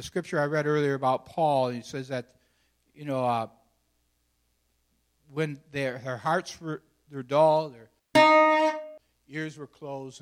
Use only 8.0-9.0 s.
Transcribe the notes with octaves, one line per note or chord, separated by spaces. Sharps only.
D#4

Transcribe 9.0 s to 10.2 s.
ears were closed,